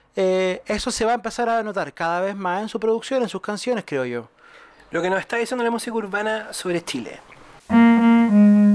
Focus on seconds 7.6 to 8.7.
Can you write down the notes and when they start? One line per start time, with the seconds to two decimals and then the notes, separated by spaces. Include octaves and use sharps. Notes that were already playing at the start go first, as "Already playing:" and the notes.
7.71 A#3
8.01 A#3
8.32 G#3